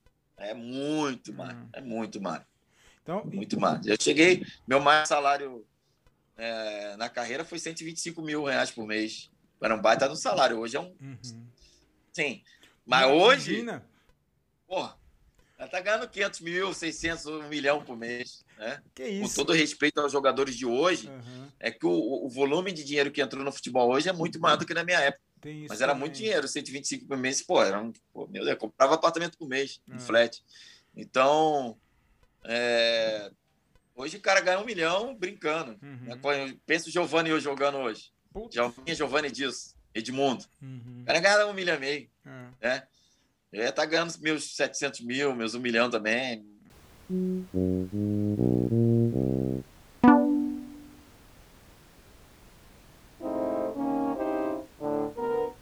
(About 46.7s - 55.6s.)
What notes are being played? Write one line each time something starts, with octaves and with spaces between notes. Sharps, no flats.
F#3
F#2
G#2
B1
A#2
C2
B3 D4
G#2 C3 A3 C4 D#4 E4
C3 D#3 A#3 C#4
C#3 C4 D#4 E4 G4 C5
A2 D3 D4
D2 B3 A#4